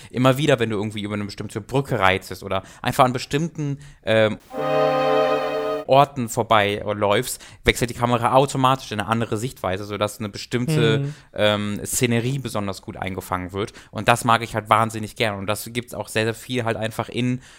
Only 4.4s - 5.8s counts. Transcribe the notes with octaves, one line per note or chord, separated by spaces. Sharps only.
D3 C4 D#5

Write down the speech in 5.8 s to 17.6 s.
Orten vorbeiläufst, wechselt die Kamera automatisch in eine andere Sichtweise, sodass eine bestimmte mhm. ähm, Szenerie besonders gut eingefangen wird. Und das mag ich halt wahnsinnig gern. Und das gibt es auch sehr, sehr viel halt einfach in,